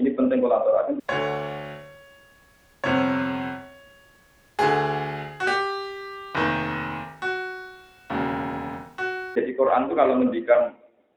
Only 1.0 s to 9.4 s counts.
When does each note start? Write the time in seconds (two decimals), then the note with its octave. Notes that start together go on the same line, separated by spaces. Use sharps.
1.09 D2 D3 C#5
2.84 G1 F2 C3 C#5
4.59 D2 D3 G#4
5.40 F#4
5.47 G4
6.35 F1 D#2 D#3
7.22 F#4
8.10 E1 D#2 C#3
8.98 F#4